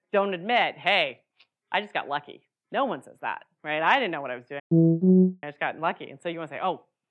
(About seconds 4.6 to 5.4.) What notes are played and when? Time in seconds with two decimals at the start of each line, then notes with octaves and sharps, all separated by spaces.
4.71 E3
5.02 F#3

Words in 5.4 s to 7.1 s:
I just got lucky. And so you want to say, oh,